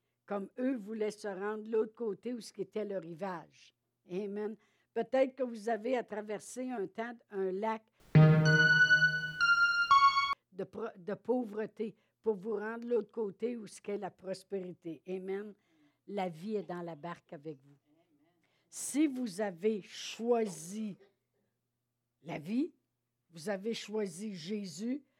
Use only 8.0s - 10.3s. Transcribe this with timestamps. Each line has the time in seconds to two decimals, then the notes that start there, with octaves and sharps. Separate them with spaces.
8.15 D#3
8.45 F#6
9.41 F6
9.91 C#6